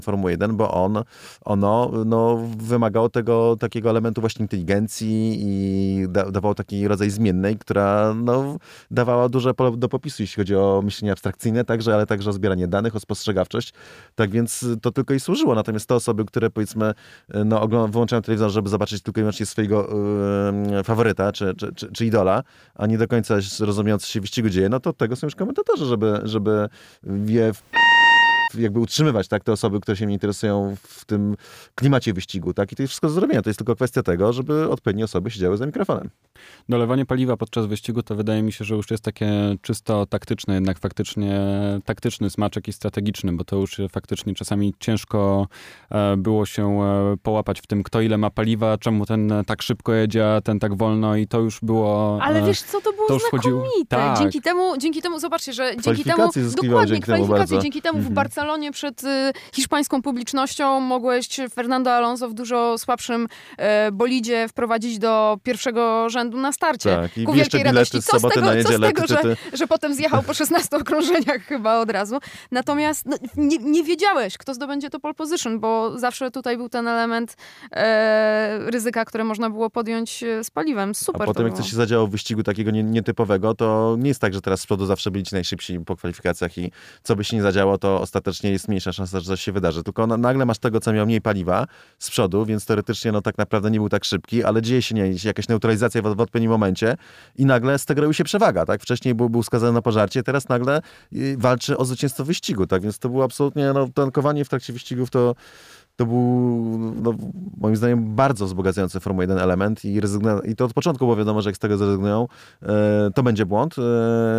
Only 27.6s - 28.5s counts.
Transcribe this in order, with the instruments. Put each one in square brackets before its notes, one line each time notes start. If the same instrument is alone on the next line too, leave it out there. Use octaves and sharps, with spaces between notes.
[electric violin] A#5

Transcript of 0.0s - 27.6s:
Formuły 1, bo on, ono no, wymagało tego takiego elementu właśnie inteligencji i da, dawało taki rodzaj zmiennej, która no, dawała duże pole do popisu, jeśli chodzi o myślenie abstrakcyjne także, ale także o zbieranie danych, o spostrzegawczość. Tak więc to tylko i służyło. Natomiast te osoby, które powiedzmy no, wyłączają telewizor, żeby zobaczyć tylko i wyłącznie swojego yy, faworyta czy, czy, czy, czy, idola, a nie do końca rozumieją, co się w wyścigu dzieje, no to tego są już komentatorzy, żeby, żeby je